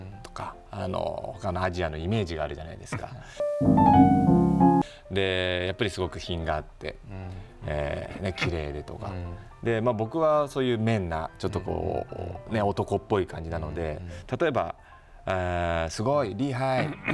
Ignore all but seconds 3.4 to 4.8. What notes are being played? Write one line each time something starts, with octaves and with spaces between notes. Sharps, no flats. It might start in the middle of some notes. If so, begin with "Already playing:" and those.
Already playing: D5
G#1 F#2 C#3
A5
G#5
G#1 F#2 C#3 F#5
C#2 C#3 F3
C#3 F3 G#5